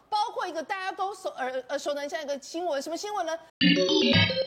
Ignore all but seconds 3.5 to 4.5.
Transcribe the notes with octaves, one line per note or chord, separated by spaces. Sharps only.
F3 F#3 B3 C#4 D4
F#4 C#5
D#4 F#4 G4 A5
A#3 B3 C#5
G#2 E3 F#3 E5 G5 A#5
C5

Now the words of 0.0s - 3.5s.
包括一个大家都熟耳耳熟能详一个新闻，什么新闻呢？